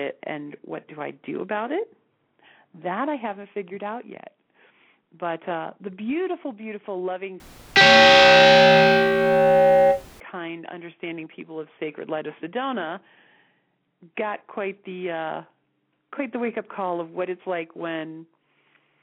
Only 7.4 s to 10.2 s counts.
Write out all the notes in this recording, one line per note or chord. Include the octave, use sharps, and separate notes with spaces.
G4 C#5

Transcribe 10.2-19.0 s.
kind, understanding people of Sacred Light of Sedona got quite the uh quite the wake up call of what it's like when